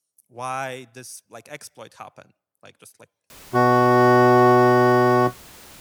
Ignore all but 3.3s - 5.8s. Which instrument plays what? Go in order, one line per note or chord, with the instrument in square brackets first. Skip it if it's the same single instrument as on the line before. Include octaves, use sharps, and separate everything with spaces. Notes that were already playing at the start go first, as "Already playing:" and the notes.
[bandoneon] B2 F#4